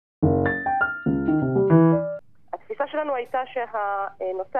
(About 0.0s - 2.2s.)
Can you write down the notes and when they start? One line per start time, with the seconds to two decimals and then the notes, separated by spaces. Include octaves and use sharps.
0.23 F#1
0.46 A6
0.66 G5
0.81 F6
1.06 C#2
1.28 D#3
1.42 C3
1.55 G3
1.70 E3
1.92 D5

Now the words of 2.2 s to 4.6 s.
התפיסה שלנו הייתה שהנושא